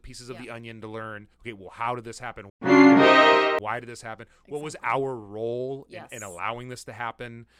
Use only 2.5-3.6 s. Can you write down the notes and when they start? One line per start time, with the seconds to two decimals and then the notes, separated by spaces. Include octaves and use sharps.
2.66 C#3 F#3 D4 F4 C7
2.99 D#4 G4 A#4 C5 D#5 E5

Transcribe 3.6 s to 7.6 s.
Why did this happen? What was our role in, Yes. in allowing this to happen?